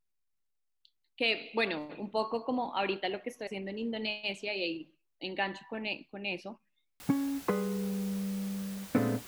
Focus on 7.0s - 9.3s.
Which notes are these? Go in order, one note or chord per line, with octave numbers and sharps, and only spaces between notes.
C#4
G3 G#4 B4 C6
A#2 G#3 A3 B3 C4 D4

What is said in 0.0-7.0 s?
Que, bueno, un poco como ahorita lo que estoy haciendo en Indonesia y ahí engancho con, con eso,